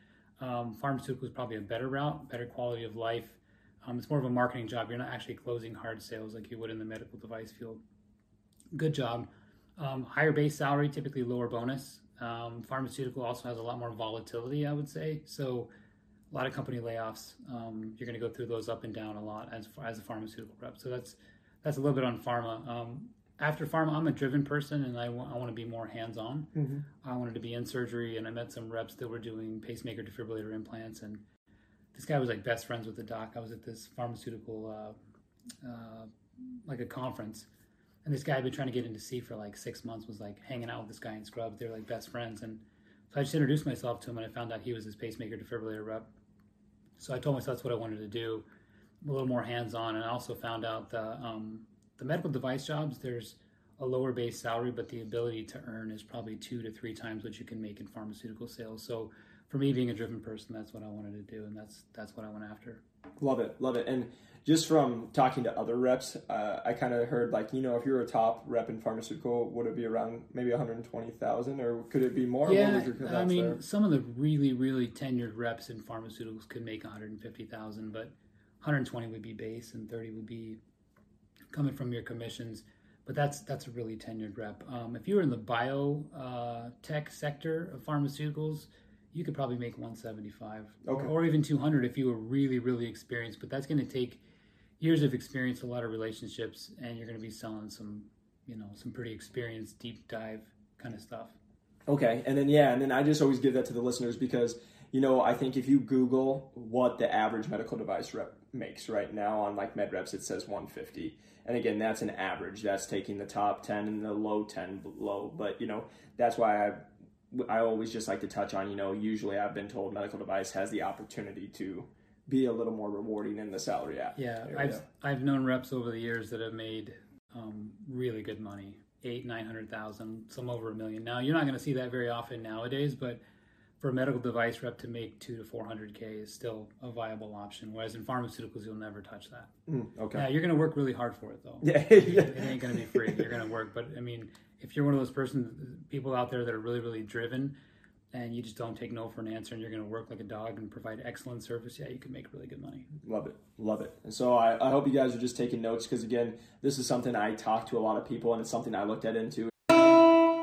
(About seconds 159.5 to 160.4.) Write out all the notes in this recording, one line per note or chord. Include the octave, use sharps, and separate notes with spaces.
E4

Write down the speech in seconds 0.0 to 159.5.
um, pharmaceutical is probably a better route, better quality of life. Um, it's more of a marketing job. You're not actually closing hard sales like you would in the medical device field. Good job. Um, higher base salary, typically lower bonus. Um, pharmaceutical also has a lot more volatility, I would say. So a lot of company layoffs. Um, you're going to go through those up and down a lot as as a pharmaceutical rep. So that's that's a little bit on pharma. Um, after pharma, I'm a driven person, and I, w- I want to be more hands on. Mm-hmm. I wanted to be in surgery, and I met some reps that were doing pacemaker defibrillator implants, and this guy was like best friends with the doc. I was at this pharmaceutical, uh, uh, like a conference, and this guy had been trying to get into C for like six months. Was like hanging out with this guy in scrubs. They were like best friends, and so I just introduced myself to him, and I found out he was his pacemaker defibrillator rep. So I told myself that's what I wanted to do, a little more hands on. And I also found out that um, the medical device jobs, there's a lower base salary, but the ability to earn is probably two to three times what you can make in pharmaceutical sales. So for me, being a driven person, that's what I wanted to do, and that's that's what I went after. Love it, love it. And just from talking to other reps, uh, I kind of heard like you know if you're a top rep in pharmaceutical, would it be around maybe 120,000 or could it be more? Yeah, I mean there? some of the really really tenured reps in pharmaceuticals could make 150,000, but 120 would be base and 30 would be coming from your commissions but that's that's a really tenured rep. Um, if you were in the bio uh, tech sector of pharmaceuticals, you could probably make 175 okay. or, or, even 200 if you were really really experienced. But that's going to take years of experience, a lot of relationships, and you're going to be selling some you know some pretty experienced deep dive kind of stuff. Okay, and then yeah, and then I just always give that to the listeners because you know I think if you Google what the average medical device rep makes right now on like MedReps it says 150 and again, that's an average. That's taking the top 10 and the low 10 below. But, you know, that's why I I always just like to touch on, you know, usually I've been told medical device has the opportunity to be a little more rewarding in the salary app. Yeah, I've I've known reps over the years that have made um, really good money, eight, nine hundred thousand, some over a million. Now you're not going to see that very often nowadays, but for a medical device rep to make two to four hundred k is still a viable option. Whereas in pharmaceuticals, you'll never touch that. Mm, okay. Yeah, you're going to work really hard for it though. Yeah, it ain't going to be free. You're going to work, but I mean, if you're one of those person people out there that are really really driven, and you just don't take no for an answer, and you're going to work like a dog and provide excellent service, yeah, you can make really good money. Love it, love it. And so I, I hope you guys are just taking notes because again, this is something I talk to a lot of people, and it's something I looked at into